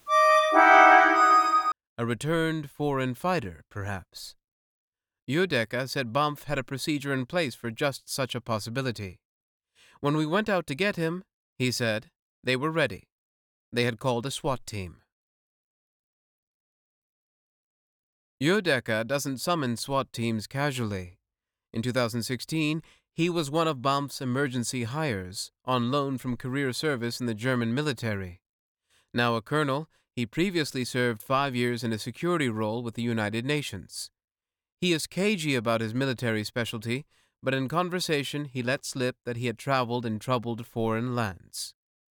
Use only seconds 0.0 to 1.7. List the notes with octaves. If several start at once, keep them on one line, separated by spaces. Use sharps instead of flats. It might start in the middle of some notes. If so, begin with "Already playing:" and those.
D#5 D6
D#4 E4 G4 F#5
D#6